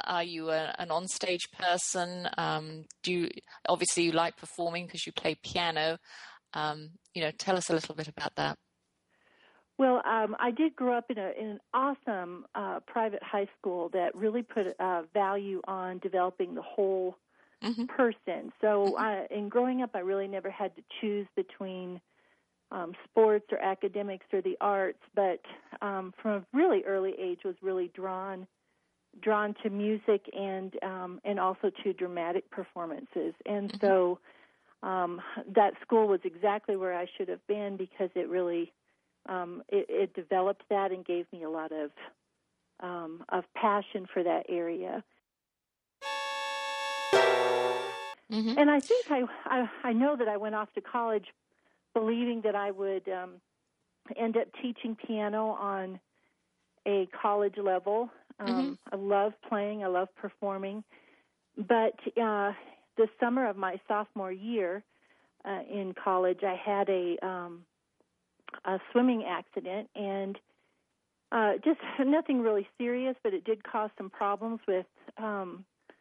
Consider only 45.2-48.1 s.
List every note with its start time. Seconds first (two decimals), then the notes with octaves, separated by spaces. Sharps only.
46.03 C#5 A5
47.13 B2 G4 A#4 C5 E5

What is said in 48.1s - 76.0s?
Mm-hmm. And I think I, I I know that I went off to college believing that I would um, end up teaching piano on a college level. Um, mm-hmm. I love playing. I love performing. But uh, the summer of my sophomore year uh, in college, I had a um, a swimming accident and uh, just nothing really serious, but it did cause some problems with um,